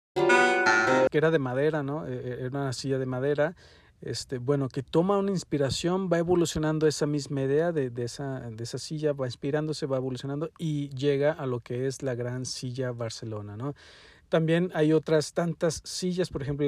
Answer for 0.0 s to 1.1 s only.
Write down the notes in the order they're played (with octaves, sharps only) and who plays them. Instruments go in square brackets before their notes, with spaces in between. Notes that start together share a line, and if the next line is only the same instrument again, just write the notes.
[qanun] F#3 G3 F4
[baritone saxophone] B3
[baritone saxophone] A2 [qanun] C6
[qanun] C3 [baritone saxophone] D#3